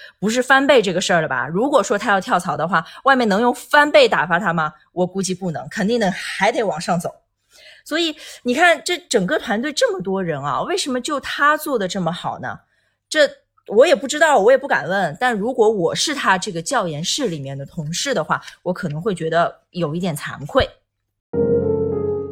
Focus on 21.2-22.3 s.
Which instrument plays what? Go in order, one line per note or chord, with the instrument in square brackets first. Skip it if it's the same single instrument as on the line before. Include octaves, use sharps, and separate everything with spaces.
[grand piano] F#2 C#3 F3 G#3 C4 A#4
A4
G#4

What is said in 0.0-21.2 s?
不是翻倍这个事儿了吧？如果说他要跳槽的话，外面能用翻倍打发他吗？我估计不能，肯定能还得往上走。所以你看，这整个团队这么多人啊，为什么就他做的这么好呢？这我也不知道，我也不敢问。但如果我是他这个教研室里面的同事的话，我可能会觉得有一点惭愧。